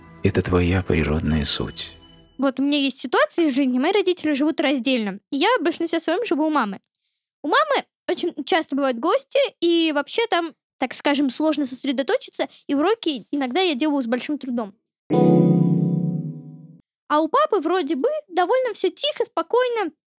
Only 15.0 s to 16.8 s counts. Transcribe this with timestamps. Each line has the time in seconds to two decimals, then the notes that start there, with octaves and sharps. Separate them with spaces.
15.10 D3 D#3 F3 G#3 B3 C#4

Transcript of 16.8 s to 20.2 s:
А у папы вроде бы довольно все тихо, спокойно.